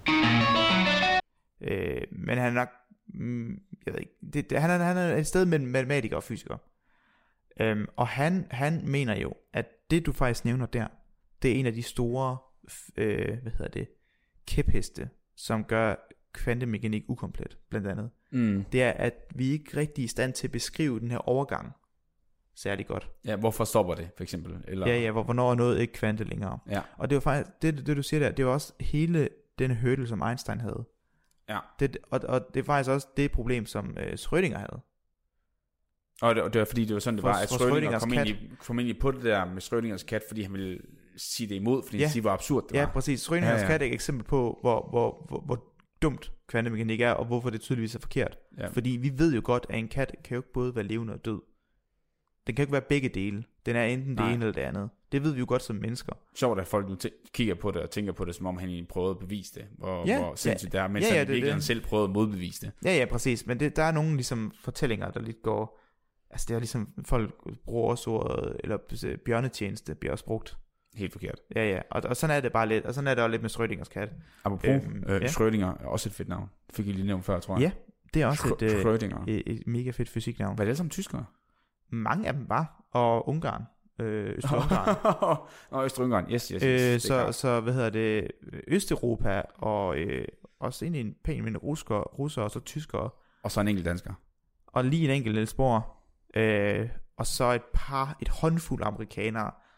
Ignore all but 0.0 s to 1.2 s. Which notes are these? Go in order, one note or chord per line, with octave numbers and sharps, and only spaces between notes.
D#3
A#2
C#5
E4
F#3
D4
F#4